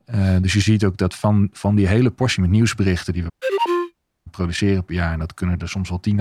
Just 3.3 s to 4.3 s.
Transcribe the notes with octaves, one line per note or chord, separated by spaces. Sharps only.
C5
G4
A#5
F4